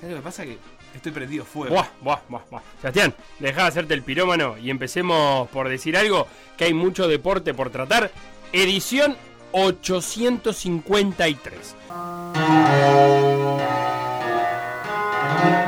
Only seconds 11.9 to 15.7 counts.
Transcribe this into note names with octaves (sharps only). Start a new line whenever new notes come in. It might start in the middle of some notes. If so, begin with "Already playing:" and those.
Already playing: F3
D#3
B2
C#3
B2
A#2
B2
G#3
B2
C#3
D#3
F3
F#3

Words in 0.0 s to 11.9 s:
¿Sabés lo que pasa? Que estoy prendido fuego. Buah, buah, buah, buah. Sebastián, dejá de hacerte el pirómano y empecemos por decir algo, que hay mucho deporte por tratar. Edición 853.